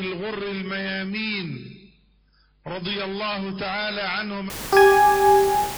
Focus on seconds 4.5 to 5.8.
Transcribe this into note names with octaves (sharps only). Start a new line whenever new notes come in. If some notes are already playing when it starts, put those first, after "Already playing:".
G4 G#5